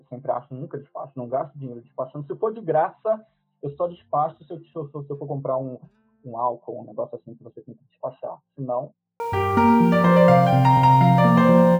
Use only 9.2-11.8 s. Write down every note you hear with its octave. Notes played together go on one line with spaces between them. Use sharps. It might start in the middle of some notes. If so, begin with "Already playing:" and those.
Already playing: A#4
G2 G4
A#3 A#4
F3
D5
F3 C5
D5
C3 F5
G5
C3
A#5
C3
A#5
F3 F5
D5
A#3
C5
F3